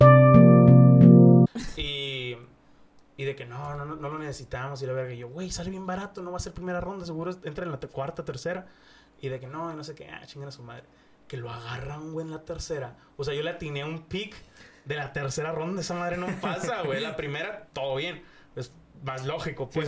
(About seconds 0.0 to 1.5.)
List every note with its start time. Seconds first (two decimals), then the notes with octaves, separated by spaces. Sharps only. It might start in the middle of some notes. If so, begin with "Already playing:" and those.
0.01 C3 D5
0.34 F3 A#3
0.68 C3
1.01 F3 A#3